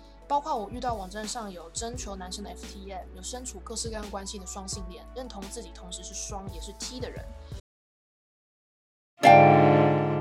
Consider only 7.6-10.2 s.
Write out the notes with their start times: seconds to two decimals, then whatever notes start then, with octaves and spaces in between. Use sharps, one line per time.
9.23 G#2 D3 D4 F4 F5 G5